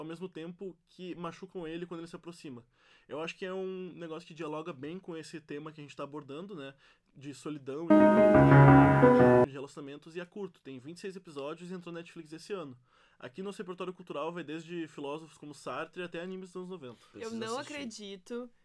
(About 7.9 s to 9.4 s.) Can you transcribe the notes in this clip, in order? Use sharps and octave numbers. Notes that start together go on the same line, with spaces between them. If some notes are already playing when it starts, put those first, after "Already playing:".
Already playing: G#3 D#4
D#4
G#3
C#2
C#3
C#2
C#2
B3
B2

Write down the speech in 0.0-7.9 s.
mesmo tempo que machucam ele quando ele se aproxima. Eu acho que é um negócio que dialoga bem com esse tema que a gente tá abordando, né? De solidão,